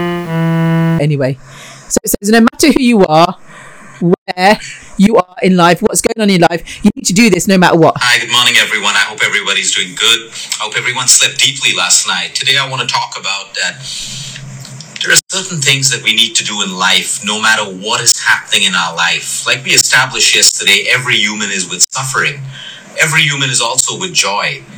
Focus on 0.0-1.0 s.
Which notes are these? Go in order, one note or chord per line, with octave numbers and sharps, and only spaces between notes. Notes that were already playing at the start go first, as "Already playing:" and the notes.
Already playing: F3
E3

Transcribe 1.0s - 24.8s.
anyway. So it says, no matter who you are, where you are in life, what's going on in life, you need to do this no matter what. Hi, good morning, everyone. I hope everybody's doing good. I hope everyone slept deeply last night. Today, I want to talk about that. There are certain things that we need to do in life, no matter what is happening in our life. Like we established yesterday, every human is with suffering. Every human is also with joy.